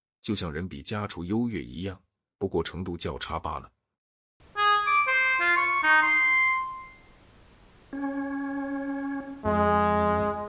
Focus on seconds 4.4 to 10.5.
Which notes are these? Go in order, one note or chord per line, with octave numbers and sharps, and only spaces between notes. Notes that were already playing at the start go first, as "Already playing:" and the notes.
G#4
D6
C5
F4
C#6
D#4
C6
C#4
F2 G#3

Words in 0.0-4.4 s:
就像人比家畜优越一样，不过程度较差罢了。